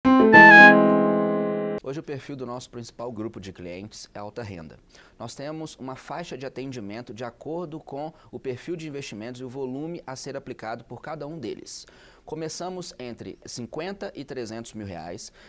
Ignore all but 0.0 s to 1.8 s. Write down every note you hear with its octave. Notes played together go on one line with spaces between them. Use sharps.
C4
A3
E3 G#3 A5
G#5
G#3 C4